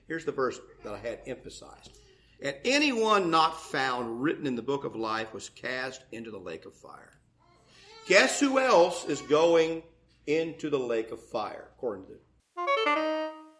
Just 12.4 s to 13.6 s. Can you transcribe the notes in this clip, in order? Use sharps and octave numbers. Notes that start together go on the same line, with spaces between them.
F4
C#5
A4
D4
D#4